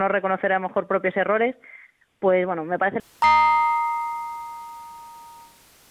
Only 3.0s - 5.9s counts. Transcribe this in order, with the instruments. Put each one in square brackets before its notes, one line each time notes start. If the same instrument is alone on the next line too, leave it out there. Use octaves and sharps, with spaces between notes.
[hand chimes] A#5 D#6 C7